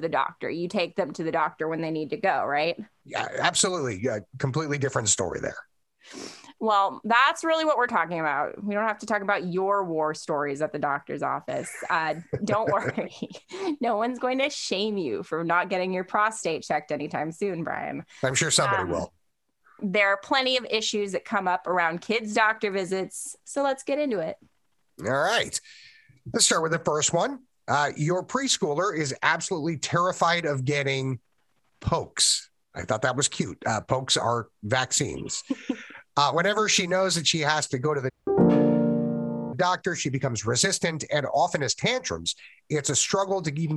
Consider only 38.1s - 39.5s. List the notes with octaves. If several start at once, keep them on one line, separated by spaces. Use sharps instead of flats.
G4
D3 F3 A#3 A#4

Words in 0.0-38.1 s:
the doctor. You take them to the doctor when they need to go, right? Yeah, absolutely. Yeah, completely different story there. Well, that's really what we're talking about. We don't have to talk about your war stories at the doctor's office. Uh, don't worry. no one's going to shame you for not getting your prostate checked anytime soon, Brian. I'm sure somebody Um, will. There are plenty of issues that come up around kids' doctor visits. So let's get into it. All right. Let's start with the first one. Uh, your preschooler is absolutely terrified of getting pokes. I thought that was cute. Uh, pokes are vaccines. Uh, whenever she knows that she has to go to the